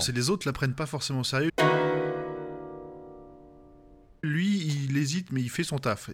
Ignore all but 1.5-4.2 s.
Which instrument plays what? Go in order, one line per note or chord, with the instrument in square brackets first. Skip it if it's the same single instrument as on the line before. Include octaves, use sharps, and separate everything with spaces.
[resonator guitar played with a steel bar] D3 D#3 A#3 E4 F#4 B4